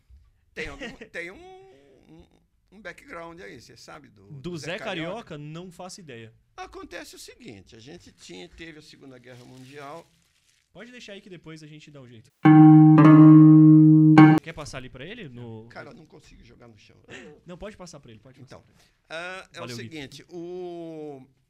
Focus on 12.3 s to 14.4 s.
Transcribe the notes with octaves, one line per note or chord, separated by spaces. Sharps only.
D#3
D3
D#3
D#3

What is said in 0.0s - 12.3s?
Tem, algum- tem um, um, um background aí, você sabe? Do, Do Zé Carioca, não faço ideia. Acontece o seguinte, a gente tinha, teve a Segunda Guerra Mundial. Pode deixar aí que depois a gente dá um jeito.